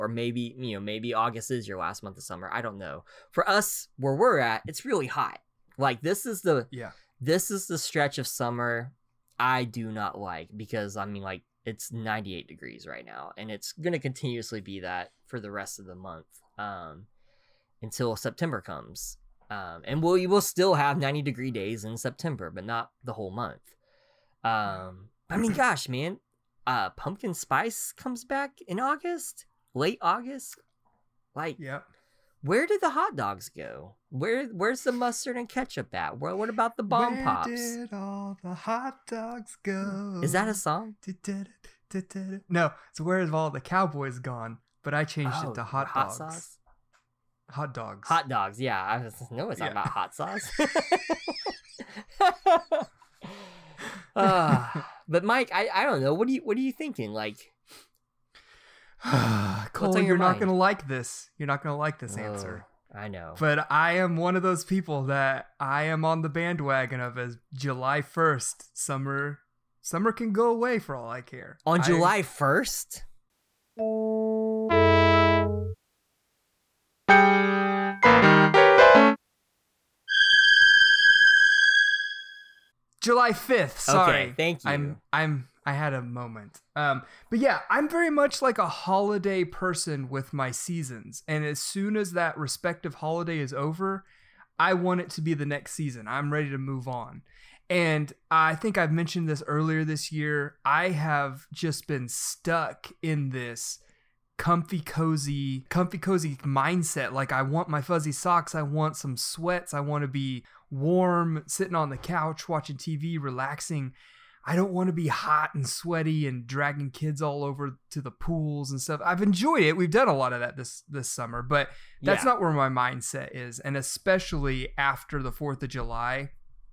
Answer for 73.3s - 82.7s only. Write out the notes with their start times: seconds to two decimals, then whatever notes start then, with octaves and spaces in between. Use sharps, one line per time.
73.79 A3 E5
74.70 F#2 G#3 E4 A4
75.14 E6
77.09 G3 G#4 G5 G6 C#7
78.03 A1 A#3 B4 B5 C7
78.22 D#3 G3
78.54 G4 A#4 B4 C#5
78.78 B4 C5 D5 E5 G#5 C6
78.95 A3 C#4
80.07 G6 G#6